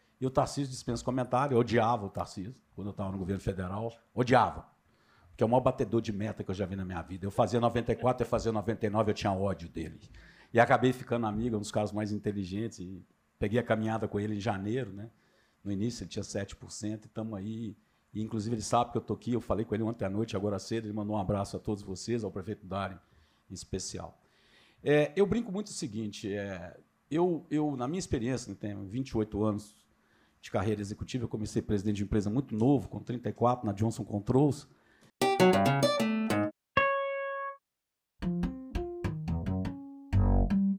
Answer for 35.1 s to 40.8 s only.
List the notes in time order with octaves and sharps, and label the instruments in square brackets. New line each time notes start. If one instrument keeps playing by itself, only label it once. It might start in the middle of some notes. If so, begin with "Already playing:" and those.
[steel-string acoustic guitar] G4
F#3
G2
C#3
D5
A3
G#2
[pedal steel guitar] C#5
[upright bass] F3
C4
F4
D#3
E2
F#2
C#4
F#1
G3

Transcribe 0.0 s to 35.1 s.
E o Tarcísio dispensa comentário, eu odiava o Tarcísio, quando eu estava no governo federal, odiava. Que é o maior batedor de meta que eu já vi na minha vida. Eu fazia 94, eu fazia 99, eu tinha ódio dele. E acabei ficando amigo, um dos caras mais inteligentes. E peguei a caminhada com ele em janeiro, né? No início ele tinha 7%, e estamos aí. E, inclusive, ele sabe que eu estou aqui. Eu falei com ele ontem à noite, agora cedo. Ele mandou um abraço a todos vocês, ao prefeito Dário em especial. É, eu brinco muito o seguinte: é, eu, eu, na minha experiência, né, tenho 28 anos de carreira executiva, eu comecei presidente de empresa muito novo, com 34, na Johnson Controls.